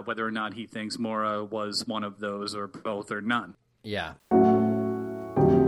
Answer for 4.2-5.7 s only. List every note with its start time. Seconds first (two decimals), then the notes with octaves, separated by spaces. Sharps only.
4.31 A2 F#3 A3 C#4 F#4 F#5
5.36 F2 D3 F#3 A3 G4 G5